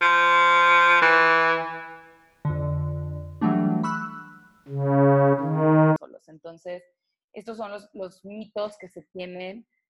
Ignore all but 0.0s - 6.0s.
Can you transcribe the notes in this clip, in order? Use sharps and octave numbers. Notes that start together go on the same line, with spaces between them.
F3
E3
F2 D3
E3 F#3 G3 A3 D4
B5 C#6 E6 F#6
C#3
D#3